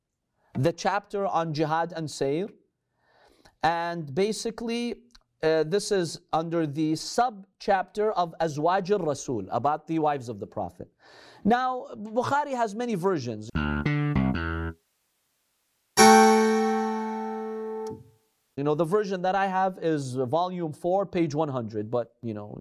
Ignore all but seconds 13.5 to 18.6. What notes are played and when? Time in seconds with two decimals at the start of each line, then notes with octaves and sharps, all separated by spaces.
13.55 D2
13.85 D3
14.15 C2
14.34 E2
15.97 A3 F#4 G5 A#5